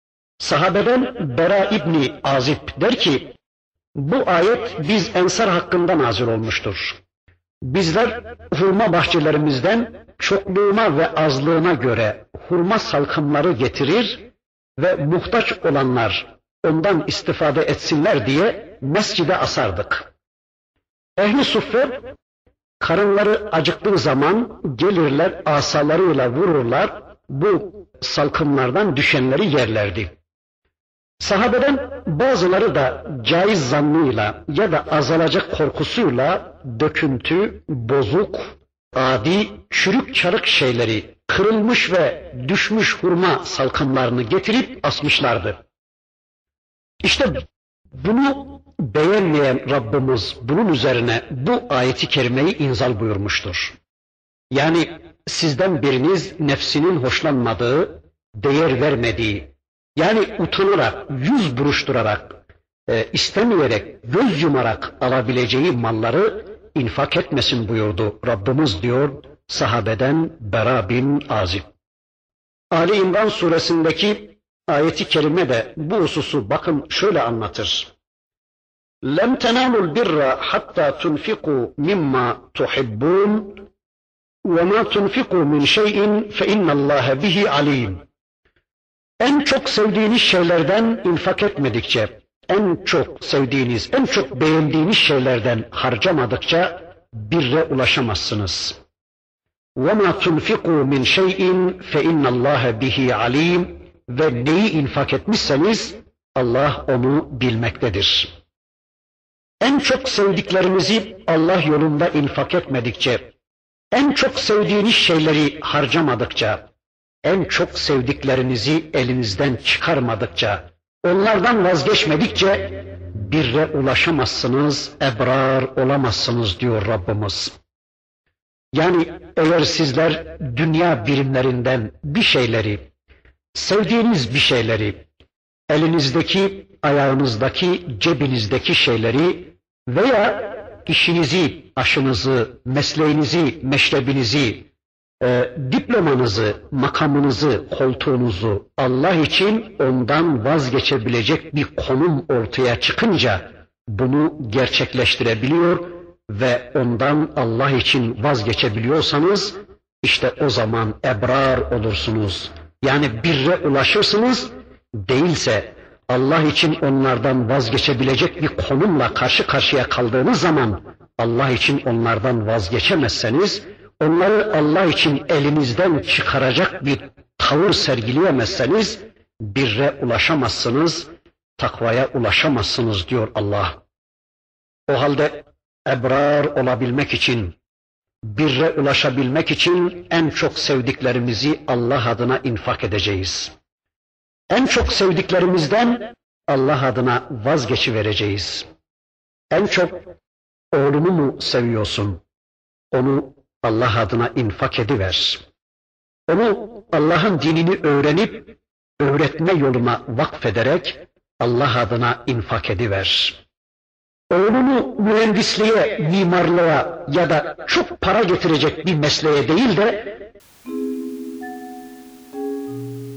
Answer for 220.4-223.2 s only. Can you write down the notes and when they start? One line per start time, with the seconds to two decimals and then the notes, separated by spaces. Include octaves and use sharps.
220.65 B3 C4 E4 G#4
221.41 F#5 A6
222.33 C#4 G#4 G5
222.67 B2